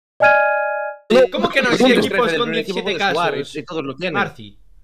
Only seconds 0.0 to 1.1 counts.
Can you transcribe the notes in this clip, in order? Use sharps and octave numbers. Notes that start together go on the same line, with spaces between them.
D5 D#5 G#5 F6 G#6 D#7